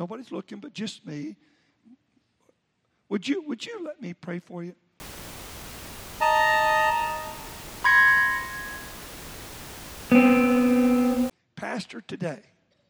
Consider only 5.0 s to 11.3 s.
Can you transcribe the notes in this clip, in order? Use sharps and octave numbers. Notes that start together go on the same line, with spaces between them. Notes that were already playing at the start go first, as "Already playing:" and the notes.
D#5 A5 A#5
B5 C6 G#6 A#6 C#7
B3 C4